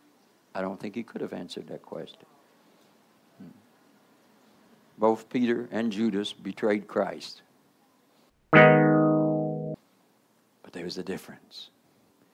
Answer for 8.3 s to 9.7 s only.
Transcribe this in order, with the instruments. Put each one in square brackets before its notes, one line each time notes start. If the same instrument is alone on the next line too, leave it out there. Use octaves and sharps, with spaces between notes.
[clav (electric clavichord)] D#3 G#3 B3 D#4